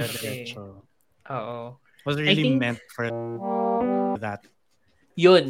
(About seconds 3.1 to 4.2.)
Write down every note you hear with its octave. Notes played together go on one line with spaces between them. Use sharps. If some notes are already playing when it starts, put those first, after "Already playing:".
Already playing: A#2
G3 A#3
G3 B3